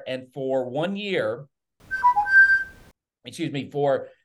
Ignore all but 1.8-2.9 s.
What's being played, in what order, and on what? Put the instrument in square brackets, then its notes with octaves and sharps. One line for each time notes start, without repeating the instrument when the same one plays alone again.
[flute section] G6
B5
G#5
G6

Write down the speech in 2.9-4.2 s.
excuse me, for